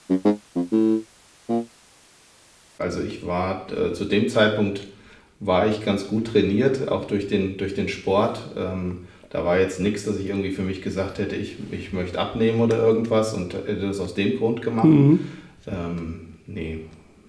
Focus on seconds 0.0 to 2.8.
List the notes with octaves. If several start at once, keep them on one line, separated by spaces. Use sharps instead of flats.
F#2
G#2
F2
A2
A#2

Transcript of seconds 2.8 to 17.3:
Also ich war äh, zu dem Zeitpunkt war ich ganz gut trainiert, auch durch den, durch den Sport. Ähm, da war jetzt nichts, dass ich irgendwie für mich gesagt hätte, ich, ich möchte abnehmen oder irgendwas und hätte das aus dem Grund gemacht. Mhm. Ähm, nee.